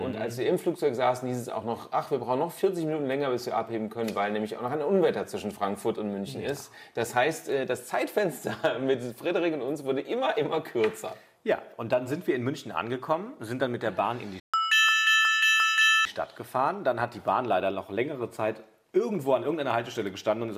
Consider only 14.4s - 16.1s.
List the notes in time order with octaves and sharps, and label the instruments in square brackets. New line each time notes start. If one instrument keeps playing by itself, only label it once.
[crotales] E6
A6 E7 G7
E6
A6 E7 G7
E6
A6 E7 G7
E6
A6 E7 G7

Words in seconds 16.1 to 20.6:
Stadt gefahren. Dann hat die Bahn leider noch längere Zeit irgendwo an irgendeiner Haltestelle gestanden und ist